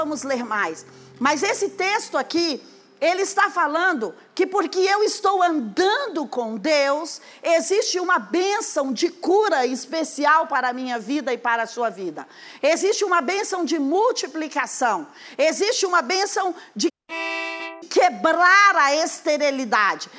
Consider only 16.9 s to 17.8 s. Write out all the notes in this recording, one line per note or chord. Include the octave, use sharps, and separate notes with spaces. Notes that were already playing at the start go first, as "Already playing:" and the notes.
E4 G4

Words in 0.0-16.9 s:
vamos ler mais. Mas esse texto aqui, ele está falando que porque eu estou andando com Deus, existe uma bênção de cura especial para a minha vida e para a sua vida. Existe uma bênção de multiplicação. Existe uma bênção de